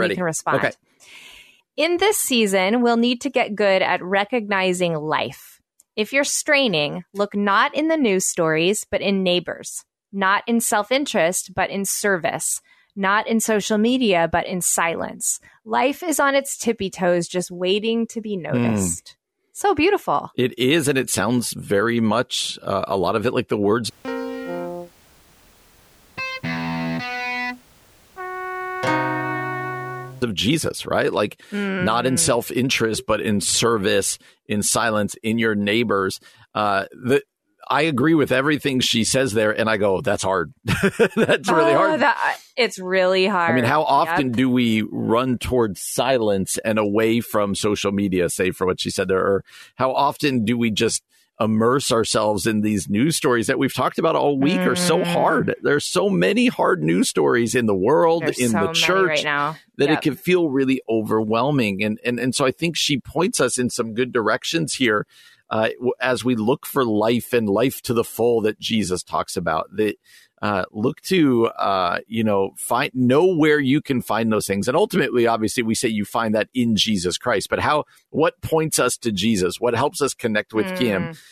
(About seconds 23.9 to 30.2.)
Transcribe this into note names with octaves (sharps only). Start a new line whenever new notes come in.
C4 A#4
F3
C5
E2
B3
F#4
C3 D#4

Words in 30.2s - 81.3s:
of Jesus, right? Like not in self interest, but in service, in silence, in your neighbors. Uh, the I agree with everything she says there, and I go, "That's hard. That's really Oh, hard." that- it's really hard. I mean, how often Yep. do we run towards silence and away from social media, Say for what she said there? Or how often do we just immerse ourselves in these news stories that we've talked about all week are so hard? There's so many hard news stories in the world, Mm. There's in so the church, right now. that Yep. it can feel really overwhelming. And, and, and so I think she points us in some good directions here. Uh, as we look for life and life to the full that Jesus talks about, that uh, look to uh, you know find know where you can find those things, and ultimately, obviously, we say you find that in Jesus Christ. But how? What points us to Jesus? What helps us connect with Him?